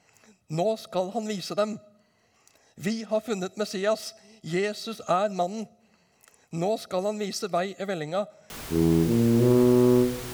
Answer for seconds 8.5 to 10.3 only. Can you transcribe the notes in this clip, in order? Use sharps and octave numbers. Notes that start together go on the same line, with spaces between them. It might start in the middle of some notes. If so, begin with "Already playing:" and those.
E2
A#2
B2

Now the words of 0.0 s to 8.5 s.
Nå skal han vise dem vi har funnet Messias. Jesus er mannen. Nå skal han vise vei i vellinga.